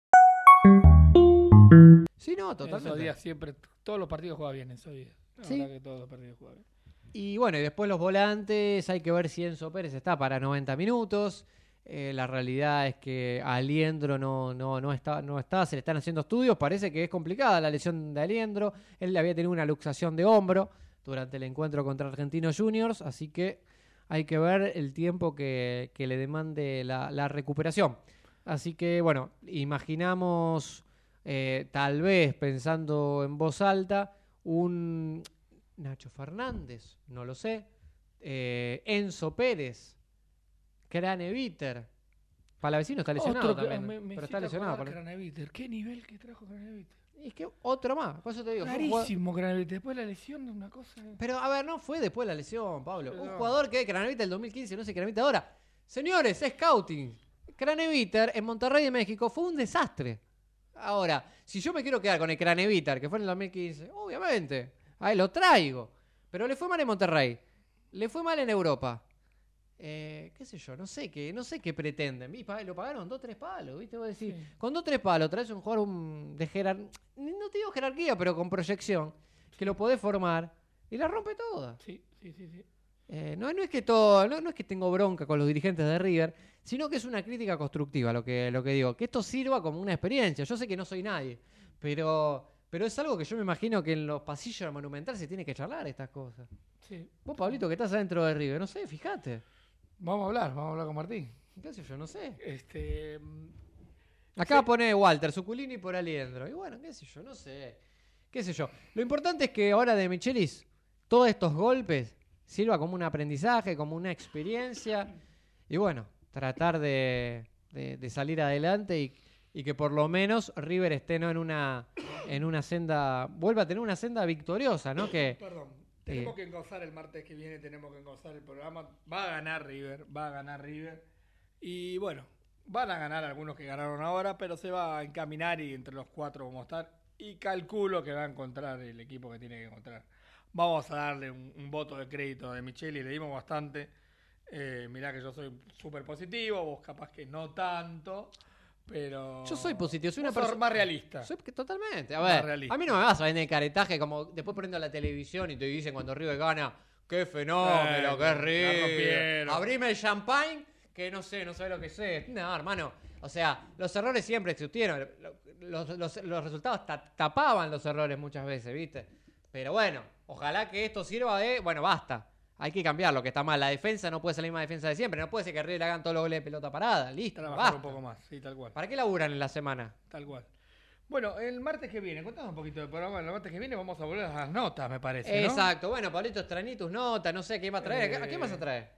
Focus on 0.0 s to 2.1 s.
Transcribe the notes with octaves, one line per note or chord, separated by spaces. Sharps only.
F#5
C#6
G3
D#2
F4
G#2
E3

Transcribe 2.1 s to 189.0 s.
Sí, no, Enzo totalmente. Díaz siempre, todos los partidos juega bien Enzo Díaz. La Sí. verdad que todos los partidos juega bien. Y bueno, y después los volantes, hay que ver si Enzo Pérez está para 90 minutos. Eh, la realidad es que Aliendro no, no, no, está, no está, se le están haciendo estudios. Parece que es complicada la lesión de Aliendro. Él había tenido una luxación de hombro durante el encuentro contra Argentinos Juniors, así que hay que ver el tiempo que, que le demande la, la recuperación. Así que bueno, imaginamos, eh, tal vez pensando en voz alta, un Nacho Fernández, no lo sé. Eh, Enzo Pérez, Craneviter. Palavecino está lesionado Otro también. me- me pero está lesionado. Craneviter. ¿Qué nivel que trajo Craneviter? Y es que otro más. Por eso te digo. Rarísimo Craneviter. Después de la lesión es una cosa... Pero a ver, no fue después de la lesión, Pablo. Un jugador que Craneviter del 2015 no se Craneviter ahora. Señores, es scouting. Craneviter en Monterrey de México fue un desastre. Ahora, si yo me quiero quedar con el Craneviter, que fue en el 2015, obviamente, ahí lo traigo. Pero le fue mal en Monterrey. Le fue mal en Europa. Eh, qué sé yo, no sé qué, no sé qué pretenden. Lo pagaron dos, tres palos, ¿viste? Vos decís, con dos, tres palos traes un jugador un- de jerarquía, no te digo jerarquía, pero con proyección, que lo podés formar y la rompe toda. Sí, sí, sí, sí. Eh, no, no es que todo, no, no es que tengo bronca con los dirigentes de River, sino que es una crítica constructiva lo que, lo que digo. Que esto sirva como una experiencia. Yo sé que no soy nadie, pero, pero es algo que yo me imagino que en los pasillos del Monumental se tiene que charlar estas cosas. sí. Vos, Pablito, que estás adentro de River, no sé, fíjate. Vamos a hablar, vamos a hablar con Martín. ¿Qué sé yo? No sé. Este... Acá pone Walter, Suculini por Aliendro. Y bueno, qué sé yo, no sé. Qué sé yo. Lo importante es que ahora de Michelis, todos estos golpes sirva como un aprendizaje, como una experiencia. Y bueno, tratar de, de- de salir adelante y, y que por lo menos River esté ¿no? en una en una senda, vuelva a tener una senda victoriosa, ¿no? Que Perdón. Tenemos Eh. que engozar el martes que viene, tenemos que engozar el programa. Va a ganar River, va a ganar River. Y bueno, van a ganar algunos que ganaron ahora, pero se va a encaminar y entre los cuatro vamos a estar. Y calculo que va a encontrar el equipo que tiene que encontrar. Vamos a darle un, un voto de crédito de Micheli, le dimos bastante. Eh, mirá que yo soy súper positivo, vos capaz que no tanto, pero... Yo soy positivo, soy una persona más realista. Soy totalmente. A ver, a mí no me vas a vender el caretaje como después prendo la televisión y te dicen cuando River gana, qué fenómeno, Eh, qué rompieron. Abrime el champagne, que no sé, no sé lo que sé. No, hermano. O sea, los errores siempre existieron. Los, los- los resultados ta- tapaban los errores muchas veces, ¿viste? Pero bueno, ojalá que esto sirva de, bueno, basta. Hay que cambiar lo que está mal. La defensa no puede ser la misma defensa de siempre. No puede ser que River hagan todos los goles de pelota parada. Listo. Trabajar un poco más, sí, tal cual. ¿Para qué laburan en la semana? Tal cual. Bueno, el martes que viene, contame un poquito del programa. El martes que viene vamos a volver a las notas, me parece. ¿no? Exacto, bueno, Pablito, extrañí tus notas, no sé qué va a traer. Eh. ¿A quién vas a traer?